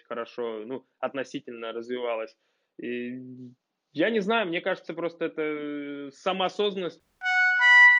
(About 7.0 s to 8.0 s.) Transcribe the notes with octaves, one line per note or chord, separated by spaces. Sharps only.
F#5
B5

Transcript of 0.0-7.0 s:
хорошо, ну, относительно развивалось. И я не знаю, мне кажется, просто это самоосознанность